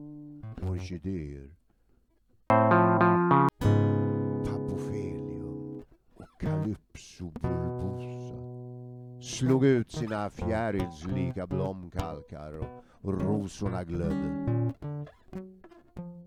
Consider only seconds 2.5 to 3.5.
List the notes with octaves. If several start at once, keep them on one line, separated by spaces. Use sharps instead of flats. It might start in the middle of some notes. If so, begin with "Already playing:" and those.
Already playing: A2 C4 C5
F3
F3
C#3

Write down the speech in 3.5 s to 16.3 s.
Papofelium och Calypso bulbosa slog ut sina fjärilslika blomkalkar och rosorna glödde.